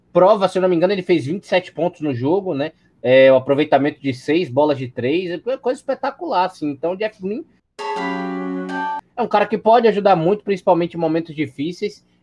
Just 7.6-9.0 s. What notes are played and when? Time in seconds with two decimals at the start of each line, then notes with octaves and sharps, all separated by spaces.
7.79 G#4 C#5 A5 B5
7.96 F#3 C#4 G4 F5 B5
8.69 D5 G5 A5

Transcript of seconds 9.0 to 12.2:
é um cara que pode ajudar muito, principalmente em momentos difíceis,